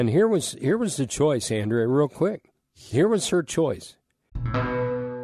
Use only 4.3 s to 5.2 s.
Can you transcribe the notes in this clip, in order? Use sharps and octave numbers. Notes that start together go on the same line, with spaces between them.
B2
A2
B2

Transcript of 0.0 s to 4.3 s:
And here was here was the choice, Andrea, real quick. Here was her choice.